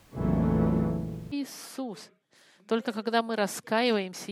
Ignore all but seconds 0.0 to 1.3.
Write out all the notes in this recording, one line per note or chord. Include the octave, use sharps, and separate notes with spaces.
A#1 F2 C#3 E3 F#3 A3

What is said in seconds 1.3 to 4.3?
Иисус, только когда мы раскаиваемся